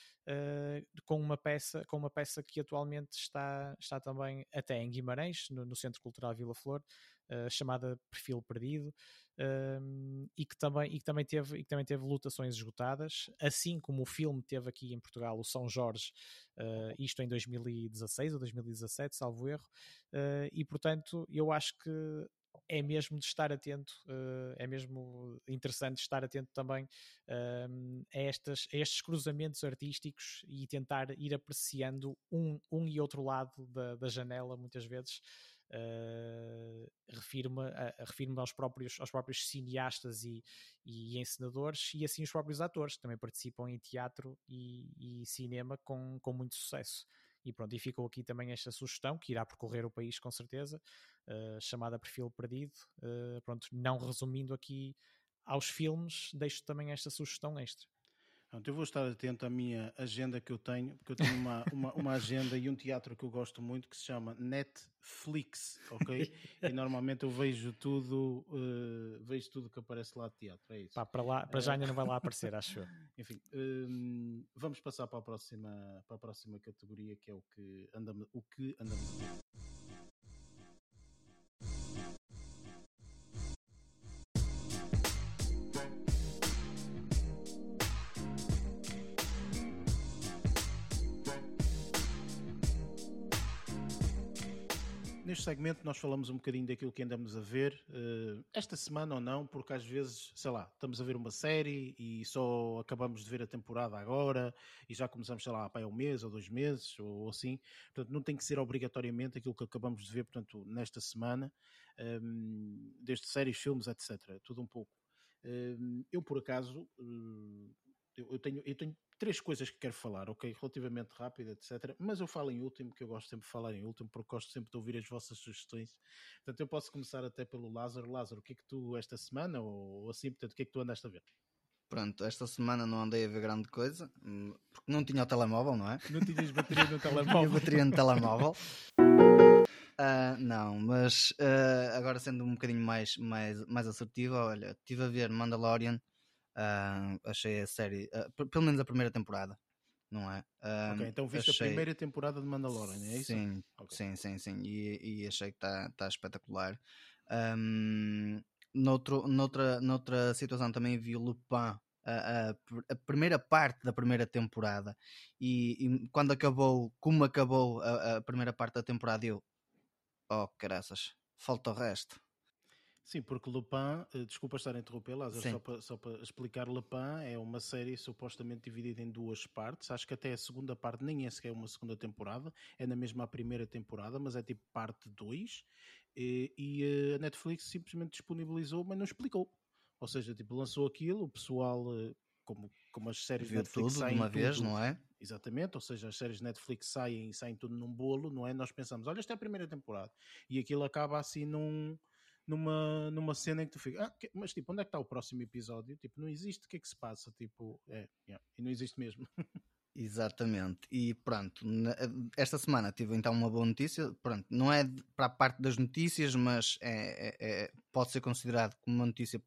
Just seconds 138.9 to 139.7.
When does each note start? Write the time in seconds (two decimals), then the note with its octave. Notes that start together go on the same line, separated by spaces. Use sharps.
138.98 B2 E4 F#4
139.18 F#3 G#4 A#4
139.38 F#3 G#4 A#4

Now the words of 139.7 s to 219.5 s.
Uh, não, mas uh, agora sendo um bocadinho mais, mais, mais assertivo, olha, estive a ver Mandalorian, uh, achei a série, pelo menos a primeira temporada, não é? Um, ok, então viste achei... a primeira temporada de Mandalorian, é isso? Sim, okay. sim, sim, sim, e, e achei que está tá espetacular. Um, noutro, noutra, noutra situação também vi Lupin, a, a, a, primeira parte da primeira temporada e, e quando acabou, como acabou a, a, primeira parte da temporada eu oh graças, falta o resto Sim, porque Lupin, eh, desculpa estar a interromper, Lázaro, só para, só para explicar, Lupin é uma série supostamente dividida em duas partes. Acho que até a segunda parte nem é sequer uma segunda temporada, é na mesma a primeira temporada, mas é tipo parte 2. E, e eh, a Netflix simplesmente disponibilizou, mas não explicou. Ou seja, tipo, lançou aquilo, o pessoal eh, como, como as séries Viu Netflix tudo saem de uma tudo, vez, não é? Exatamente, ou seja, as séries Netflix saem saem tudo num bolo, não é? Nós pensamos, olha, esta é a primeira temporada, e aquilo acaba assim num, numa, numa cena em que tu fica, ah, que, mas tipo, onde é que está o próximo episódio? Tipo, não existe, o que é que se passa? Tipo, é, yeah, e não existe mesmo. Exatamente. E pronto, esta semana tive então uma boa notícia. Pronto, não é para a parte das notícias, mas é, é, é pode ser considerado como uma notícia